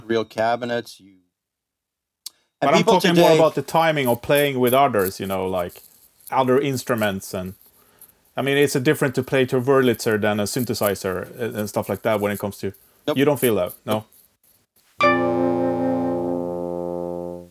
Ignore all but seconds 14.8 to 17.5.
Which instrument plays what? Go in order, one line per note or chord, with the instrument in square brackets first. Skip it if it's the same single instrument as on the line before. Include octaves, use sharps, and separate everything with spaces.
[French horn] F2 [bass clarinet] A#2 [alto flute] C4 [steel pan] D5 D6